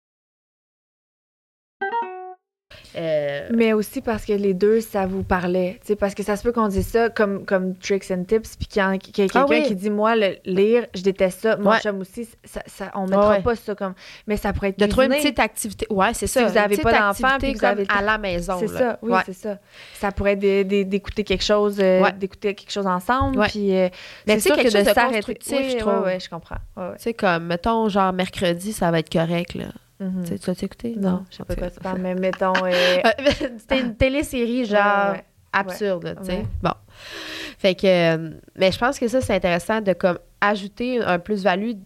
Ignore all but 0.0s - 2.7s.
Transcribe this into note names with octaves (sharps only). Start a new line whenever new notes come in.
G4
A#4
F#4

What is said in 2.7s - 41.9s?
Euh, Mais aussi parce que les deux, ça vous parlait. Parce que ça se peut qu'on dise ça comme, comme tricks and tips, puis qu'il y, a- quelqu'un Ah oui. qui dit Moi, le lire, je déteste ça. Mon Ouais. chum aussi, ça, ça- on mettra Ouais. pas ça comme. Mais ça pourrait être. de trouver une petite activité. Ouais, c'est ça. vous une avez petite pas d'enfant, puis vous avez à la maison. C'est ça, oui, Ouais. c'est ça. Ça pourrait être d'écouter quelque chose, euh, d'écouter quelque chose ensemble. Puis, euh, Mais c'est quelque que chose de s'arrêter. Oui, je trouve. je comprends. Sais, comme, mettons, genre mercredi, ça va être correct, là. Mhm. Tu l'as écouté? Non, je sais pas quoi tu parles, mais mettons. euh, C'était une télésérie, genre, Ouais, ouais. absurde, tu sais. Bon. Fait que, euh, mais je pense que ça, c'est intéressant de, comme, ajouter un plus-value